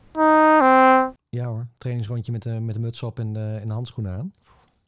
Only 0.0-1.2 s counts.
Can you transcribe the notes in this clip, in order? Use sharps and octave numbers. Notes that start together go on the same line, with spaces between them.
D#4
C4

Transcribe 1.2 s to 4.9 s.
Ja hoor, trainingsrondje met de, met de muts op en de, en de handschoenen aan.